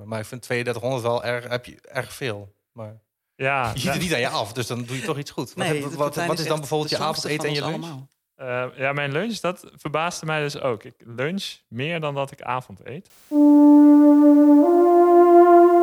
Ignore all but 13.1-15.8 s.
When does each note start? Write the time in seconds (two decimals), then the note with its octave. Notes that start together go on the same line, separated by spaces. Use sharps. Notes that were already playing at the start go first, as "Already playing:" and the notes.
13.33 D4
14.63 F4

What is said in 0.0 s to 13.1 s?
Maar ik vind 3200 wel erg, heb je erg veel. Maar Ja, je ziet het niet aan je af, dus dan doe je toch iets goed. Wat, Nee, wat, wat, is dan bijvoorbeeld je avondeten en je lunch? allemaal. Eh, ja, mijn lunch, dat verbaasde mij dus ook. Ik lunch meer dan dat ik avond eet.